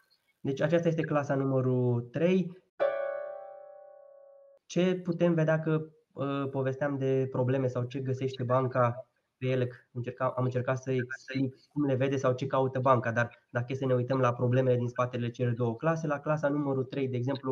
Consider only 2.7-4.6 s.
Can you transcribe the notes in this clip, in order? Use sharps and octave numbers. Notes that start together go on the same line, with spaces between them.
C#5 D5 E5 G5 F#6 G#6